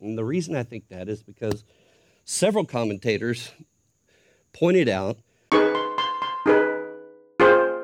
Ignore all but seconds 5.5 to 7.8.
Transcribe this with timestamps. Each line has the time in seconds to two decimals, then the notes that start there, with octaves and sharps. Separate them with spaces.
5.52 D#4 G#4 B4 C#6
5.75 C6
5.98 C6
6.22 C6
6.46 D#4 G#4 B4
7.40 F4 G#4 C5